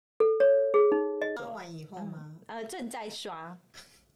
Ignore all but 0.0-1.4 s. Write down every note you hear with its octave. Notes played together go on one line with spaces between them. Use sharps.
A4
C#5
G#4
D#4
D#5